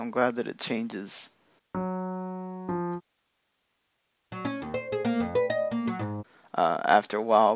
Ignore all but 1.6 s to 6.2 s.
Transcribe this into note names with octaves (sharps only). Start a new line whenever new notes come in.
F#3
F3
F#3
C#4
D#2
C5
G#4
A#3
F2
B4
D#5
A#3
F#3
G#2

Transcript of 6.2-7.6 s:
uh, after a while.